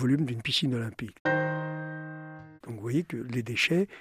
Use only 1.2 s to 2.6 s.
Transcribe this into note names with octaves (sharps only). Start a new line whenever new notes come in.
D#3 C5 G6 A#6